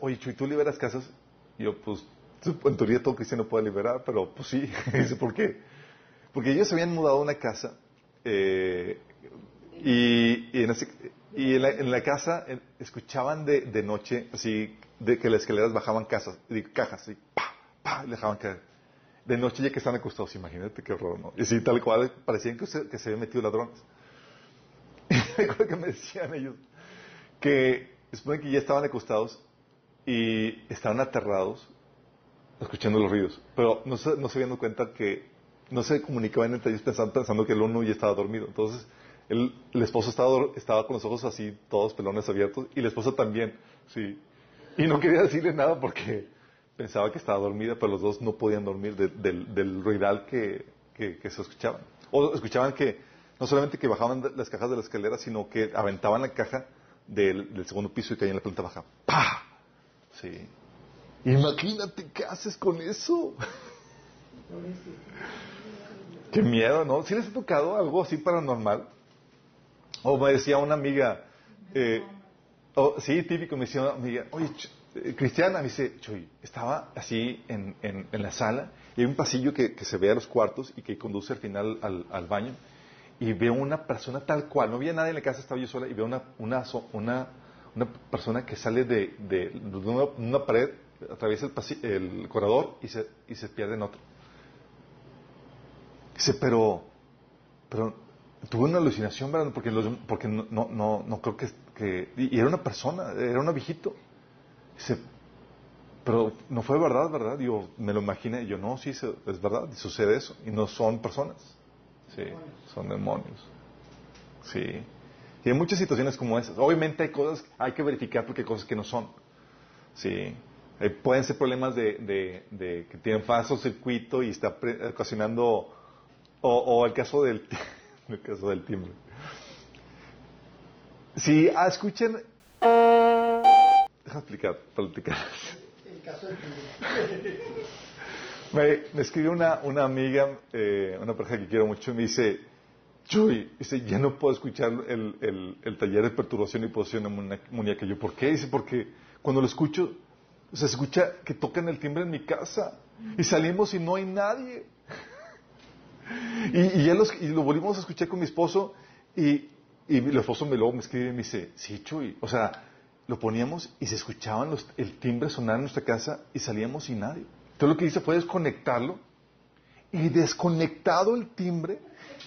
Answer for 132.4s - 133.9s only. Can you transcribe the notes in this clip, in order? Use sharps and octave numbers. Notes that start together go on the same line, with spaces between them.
A#3
G5